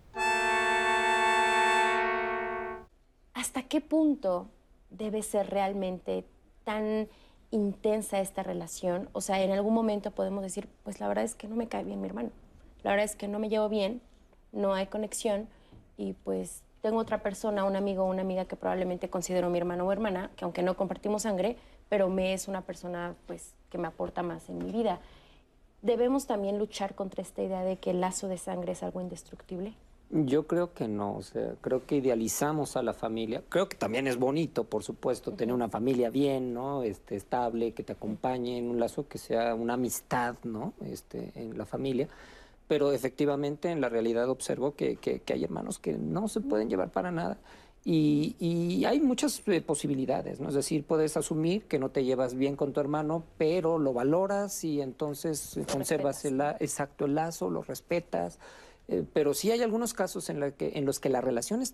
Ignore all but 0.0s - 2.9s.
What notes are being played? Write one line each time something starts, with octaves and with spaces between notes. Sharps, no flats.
A3 A#3 F#4 A5